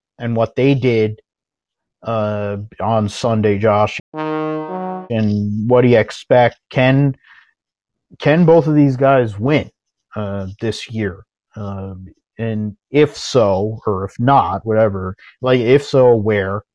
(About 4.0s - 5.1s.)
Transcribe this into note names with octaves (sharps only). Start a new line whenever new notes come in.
D#3
F#3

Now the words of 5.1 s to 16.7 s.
And what do you expect? Can can both of these guys win uh, this year? Uh, and if so, or if not, whatever, like if so, where?